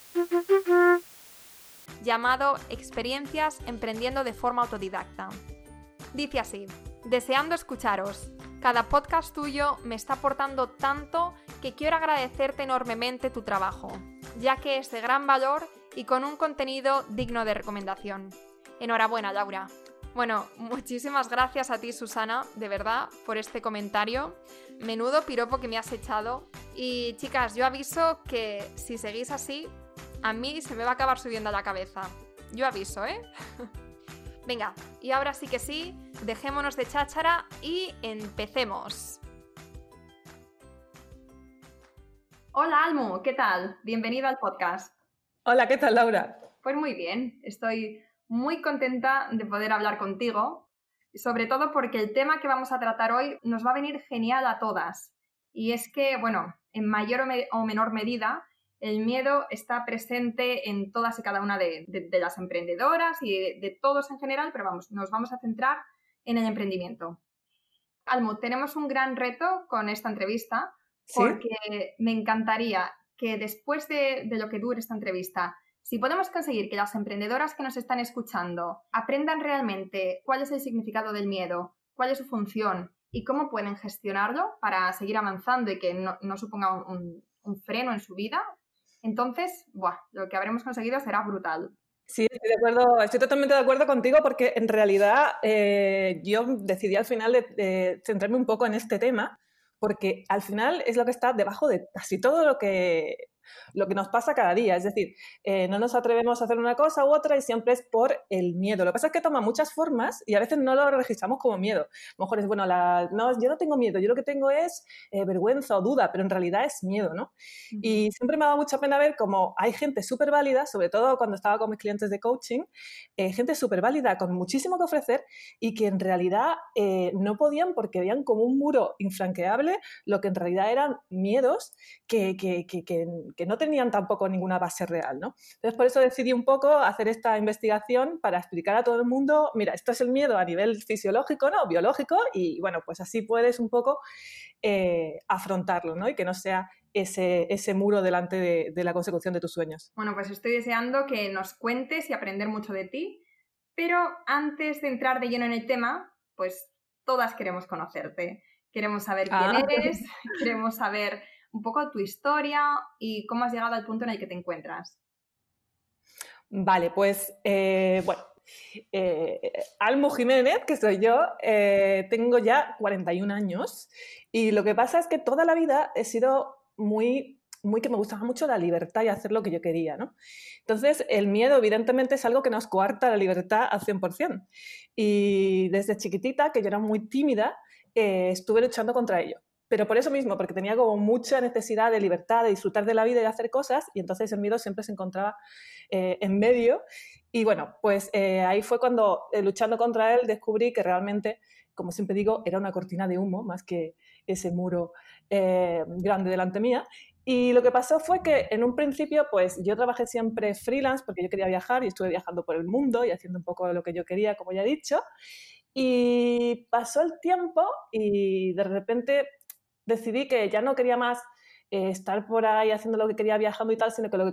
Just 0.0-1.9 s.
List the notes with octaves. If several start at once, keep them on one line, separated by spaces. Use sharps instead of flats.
F4
F4
G4
F4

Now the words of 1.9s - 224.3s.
llamado Experiencias emprendiendo de forma autodidacta. Dice así, deseando escucharos. Cada podcast tuyo me está aportando tanto que quiero agradecerte enormemente tu trabajo, ya que es de gran valor y con un contenido digno de recomendación. Enhorabuena, Laura. Bueno, muchísimas gracias a ti, Susana, de verdad, por este comentario. Menudo piropo que me has echado. Y chicas, yo aviso que si seguís así, a mí se me va a acabar subiendo a la cabeza. Yo aviso, ¿eh? Venga, y ahora sí que sí, dejémonos de cháchara y empecemos. Hola Almu, ¿qué tal? Bienvenida al podcast. Hola, ¿qué tal Laura? Pues muy bien, estoy muy contenta de poder hablar contigo, sobre todo porque el tema que vamos a tratar hoy nos va a venir genial a todas. Y es que, bueno, en mayor o, menor medida, el miedo está presente en todas y cada una de, las emprendedoras y de, todos en general, pero vamos, nos vamos a centrar en el emprendimiento. Almo, tenemos un gran reto con esta entrevista porque me encantaría que después de, de lo que dure esta entrevista si podemos conseguir que las emprendedoras que nos están escuchando aprendan realmente cuál es el significado del miedo, cuál es su función y cómo pueden gestionarlo para seguir avanzando y que no, suponga un, freno en su vida, entonces, lo que habremos conseguido será brutal. Sí, estoy de acuerdo, estoy totalmente de acuerdo contigo porque en realidad eh, yo decidí al final de, centrarme un poco en este tema porque al final es lo que está debajo de casi todo lo que lo que nos pasa cada día. Es decir, eh, no nos atrevemos a hacer una cosa u otra y siempre es por el miedo. Lo que pasa es que toma muchas formas y a veces no lo registramos como miedo. A lo mejor es, bueno, la, no, yo no tengo miedo, yo lo que tengo es eh, vergüenza o duda, pero en realidad es miedo, ¿no? Y siempre me ha dado mucha pena ver cómo hay gente súper válida, sobre todo cuando estaba con mis clientes de coaching, eh, gente súper válida con muchísimo que ofrecer y que en realidad no podían porque veían como un muro infranqueable lo que en realidad eran miedos que, que, que, que no tenían tampoco ninguna base real, ¿no? Entonces, por eso decidí un poco hacer esta investigación para explicar a todo el mundo, mira, esto es el miedo a nivel fisiológico, ¿no? Biológico, y bueno, pues así puedes un poco eh, afrontarlo, ¿no? Y que no sea ese, ese muro delante de, de la consecución de tus sueños. Bueno, pues estoy deseando que nos cuentes y aprender mucho de ti, pero antes de entrar de lleno en el tema, pues todas queremos conocerte. Queremos saber quién Ah. eres, queremos saber un poco tu historia y cómo has llegado al punto en el que te encuentras. Vale, pues eh, bueno, eh, Almo Jiménez, que soy yo, eh, tengo ya 41 años y lo que pasa es que toda la vida he sido muy, muy que me gustaba mucho la libertad y hacer lo que yo quería, ¿no? Entonces, el miedo evidentemente es algo que nos coarta la libertad al 100%. Y desde chiquitita, que yo era muy tímida, estuve luchando contra ello. Pero por eso mismo, porque tenía como mucha necesidad de libertad, de disfrutar de la vida y de hacer cosas, y entonces el miedo siempre se encontraba eh, en medio. Y bueno, pues eh, ahí fue cuando, eh, luchando contra él, descubrí que realmente, como siempre digo, era una cortina de humo más que ese muro grande delante mía. Y lo que pasó fue que en un principio, pues yo trabajé siempre freelance porque yo quería viajar y estuve viajando por el mundo y haciendo un poco lo que yo quería, como ya he dicho. Y pasó el tiempo y de repente decidí que ya no quería más eh, estar por ahí haciendo lo que quería viajando y tal, sino que lo que